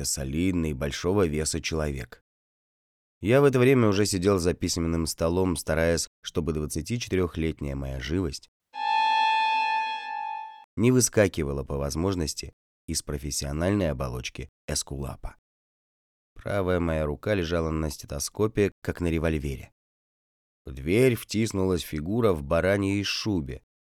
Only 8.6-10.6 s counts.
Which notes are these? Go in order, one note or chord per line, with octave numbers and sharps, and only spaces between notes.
G#5 A5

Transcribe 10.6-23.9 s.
не выскакивала по возможности из профессиональной оболочки эскулапа. Правая моя рука лежала на стетоскопе, как на револьвере. В дверь втиснулась фигура в бараньей шубе,